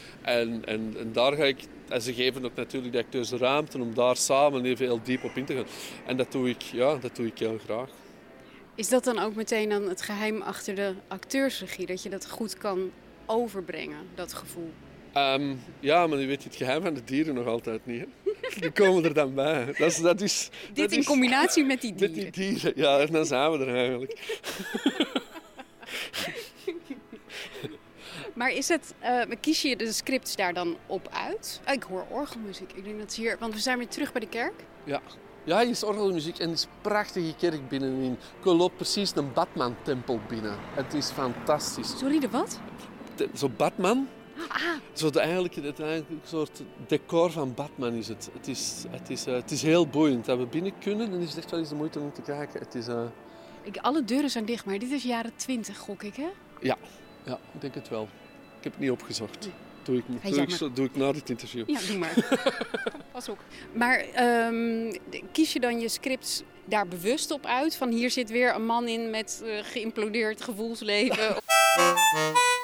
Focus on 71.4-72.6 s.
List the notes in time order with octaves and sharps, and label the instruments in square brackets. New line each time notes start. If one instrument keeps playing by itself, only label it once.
[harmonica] E5 G5
F3 C4 C#5
A5
D#3
B4